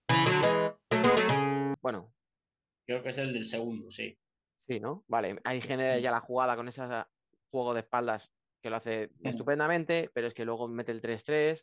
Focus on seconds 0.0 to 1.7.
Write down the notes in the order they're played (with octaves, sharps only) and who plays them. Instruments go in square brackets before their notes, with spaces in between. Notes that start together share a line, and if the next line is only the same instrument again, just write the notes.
[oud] C#3 E3
D3 F#3
E3 G#3
F#3 A3
G#3 B3
F#3 A3
C#3